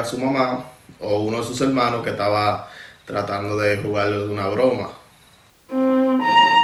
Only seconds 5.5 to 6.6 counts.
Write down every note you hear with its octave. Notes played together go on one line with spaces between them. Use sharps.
C4
A#5